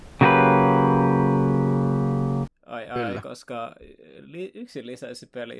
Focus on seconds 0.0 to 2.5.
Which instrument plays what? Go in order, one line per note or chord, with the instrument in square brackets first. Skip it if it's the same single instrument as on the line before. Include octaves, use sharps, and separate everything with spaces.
[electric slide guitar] C#3 F#3 A#3 F#4 G4 B4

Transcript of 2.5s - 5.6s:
Ai ai, Kyllä. koska li- yksi lisenssipeli,